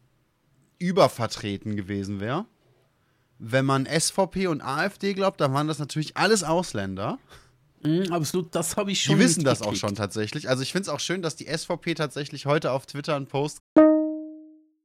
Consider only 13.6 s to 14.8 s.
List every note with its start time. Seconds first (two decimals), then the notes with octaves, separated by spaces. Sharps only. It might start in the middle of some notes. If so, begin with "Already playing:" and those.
13.77 D#4 D#5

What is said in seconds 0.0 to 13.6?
übervertreten gewesen wäre. Wenn man SVP und AfD glaubt, dann waren das natürlich alles Ausländer. Mhm, absolut, das habe ich schon. Die wissen das auch schon tatsächlich. Also ich finde es auch schön, dass die SVP tatsächlich heute auf Twitter einen Post